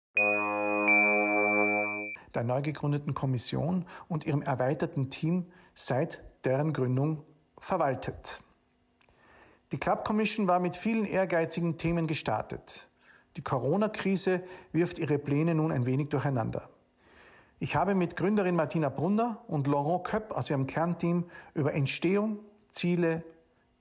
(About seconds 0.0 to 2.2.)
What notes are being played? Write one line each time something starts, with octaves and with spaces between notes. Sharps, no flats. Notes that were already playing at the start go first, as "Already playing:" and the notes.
G#2 D#7
D7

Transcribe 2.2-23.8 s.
der neu gegründeten Kommission und ihrem erweiterten Team seit deren Gründung verwaltet. Die Club Commission war mit vielen ehrgeizigen Themen gestartet. Die Corona-Krise wirft ihre Pläne nun ein wenig durcheinander. Ich habe mit Gründerin Martina Brunner und Laurent Köpp aus ihrem Kernteam über Entstehung, Ziele,